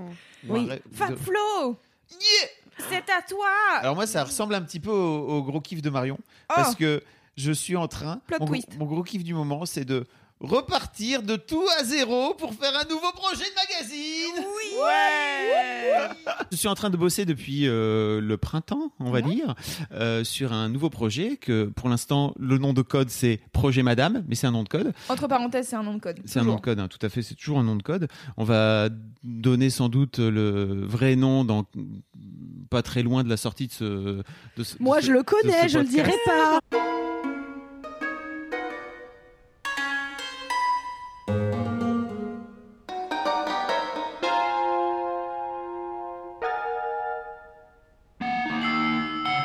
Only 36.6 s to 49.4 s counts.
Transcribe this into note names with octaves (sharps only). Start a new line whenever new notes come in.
E4 A#4 F5 B5
C#4
D#5
D#4 C#5
F4 B4 D#5 F#5
D5
C#5
C#4
C5
B5
G#2
A#2
A#3
A#3
G#3
F#4
D#4 G5
D5 F#5 A#5
B3 D#4 G4
A#4 C5 C#5 E5 A#5
D#4
F4 C5 F5 G#5 A#5 C6
A#4 D#5 F#5 G#5 F6 A6
A#3 F#5
A#3 D#4
E6 C7 F#7
C#3 F#5 E6 C#7 G7